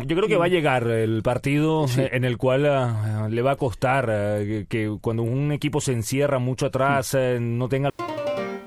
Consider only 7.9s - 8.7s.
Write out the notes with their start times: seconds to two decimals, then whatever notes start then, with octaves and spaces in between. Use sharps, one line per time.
7.99 F4
8.08 D#4
8.17 D4
8.27 C4
8.37 G3 A#3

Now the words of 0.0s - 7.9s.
yo creo que va a llegar el partido eh, en el cual ah, le va a costar eh, que, que cuando un equipo se encierra mucho atrás, eh, no tenga